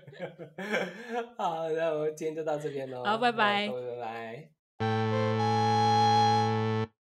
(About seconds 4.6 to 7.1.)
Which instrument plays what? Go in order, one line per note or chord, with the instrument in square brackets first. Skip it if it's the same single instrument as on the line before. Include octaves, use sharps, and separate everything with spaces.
[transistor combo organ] A2 [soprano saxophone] G5
[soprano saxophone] C5
G#5